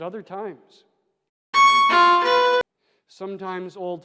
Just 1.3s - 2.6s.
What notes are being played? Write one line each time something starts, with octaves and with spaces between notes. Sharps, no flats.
C#6
F4
B4